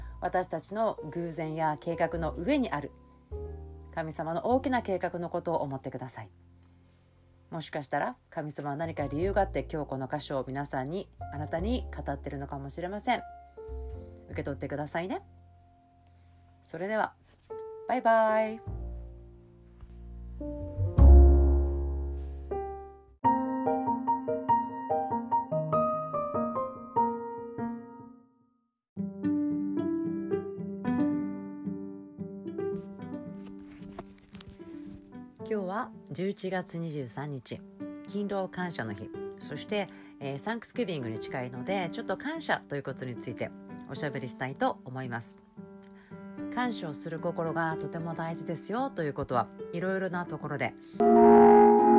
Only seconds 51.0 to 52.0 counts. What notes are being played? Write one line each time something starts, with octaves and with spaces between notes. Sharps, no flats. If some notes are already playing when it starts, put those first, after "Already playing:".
Already playing: A#3 F4 G#4 F5
A#5
G#5
G5
A#3 C#4 F4 G#4 G#5